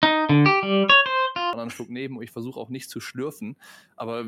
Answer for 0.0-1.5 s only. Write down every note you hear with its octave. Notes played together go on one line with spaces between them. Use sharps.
D#4
D3
G4
G3
C#5
C5
F4